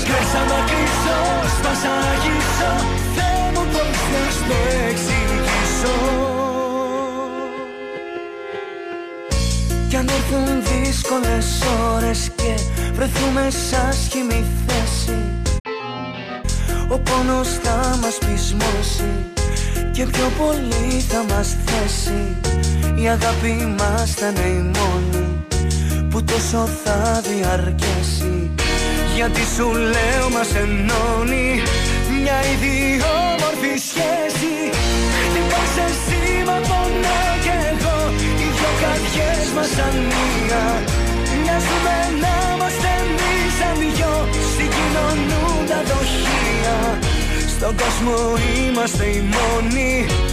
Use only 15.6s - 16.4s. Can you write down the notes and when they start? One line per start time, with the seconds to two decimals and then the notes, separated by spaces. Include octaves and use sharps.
15.66 C4 A4 B5
15.80 B2 G#4
15.97 F2
16.14 F#3 G3
16.28 B3 D#5